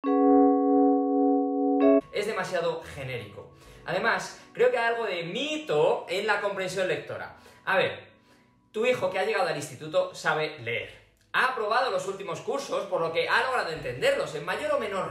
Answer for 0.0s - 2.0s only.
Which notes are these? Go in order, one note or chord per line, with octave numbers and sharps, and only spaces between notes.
C#4 G#4 B4 F#5
C#4 G#4 C#5 E5